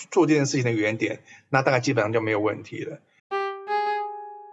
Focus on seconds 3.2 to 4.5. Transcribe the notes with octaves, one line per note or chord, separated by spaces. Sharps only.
G4
G#4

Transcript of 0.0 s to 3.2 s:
做这件事情的原点，那大概基本上就没有问题了。